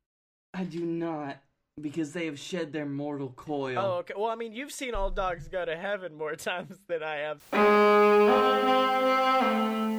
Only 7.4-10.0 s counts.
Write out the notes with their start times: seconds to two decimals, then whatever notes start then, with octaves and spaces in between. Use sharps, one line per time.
7.52 G#3
8.28 C4
8.65 C4
9.03 C4
9.41 A3